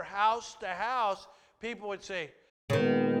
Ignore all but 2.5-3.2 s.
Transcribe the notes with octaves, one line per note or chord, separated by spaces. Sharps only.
C#3
A#2 D#3 G#3 B3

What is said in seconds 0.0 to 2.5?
house to house, people would say,